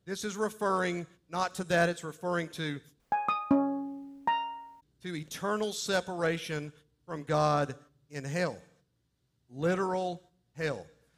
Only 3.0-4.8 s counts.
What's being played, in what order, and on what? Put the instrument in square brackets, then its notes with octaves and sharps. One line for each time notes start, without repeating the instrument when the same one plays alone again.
[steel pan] G#5
D#6
C#4
A#5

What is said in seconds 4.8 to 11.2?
to eternal separation from God in hell. Literal hell.